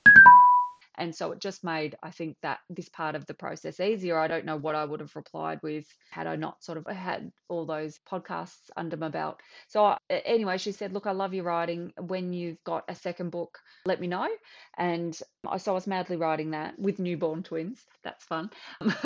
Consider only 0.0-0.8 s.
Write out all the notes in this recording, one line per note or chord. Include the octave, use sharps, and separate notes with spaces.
G#6
G6
B5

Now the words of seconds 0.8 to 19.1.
and so it just made i think that this part of the process easier. I don't know what i would have replied with had i not sort of had all those podcasts under my belt. So uh, anyway she said look i love your writing. When you've got a second book let me know. And i so i was madly writing that with newborn twins. That's fun.